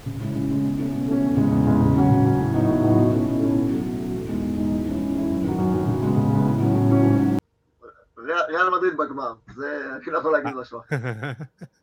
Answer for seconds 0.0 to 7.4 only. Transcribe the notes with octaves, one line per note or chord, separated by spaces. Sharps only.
C#3
G#3 C#4 E4
C#3
G#3 C#4 E4
B2
A3 C#4
B2
A3 C#4
E2
C#3 G#3
E2
C#3 G#3
C#3
F#3 C#4 F#4
C#3
F#3 C#4 F#4
A2
F#3 B3 D#4 F#4
A2
F#3 B3 D#4 F#4
B2
A3 C#4 E4
B2
A3 C#4 E4
B2
F#3 A3
B2
F#3 A3
E2
B2 G#3 D#4
E2
B2 G#3 D#4
E3
G#3 C#4 E4
E3
G#3 C#4 E4
F#2
D#3 F#3
F#2
D#3 F#3
C#3
G#3 B3
C#3
G#3 B3
A2
F#3 C#4
A2
F#3 C#4
G#2
F#3 C#4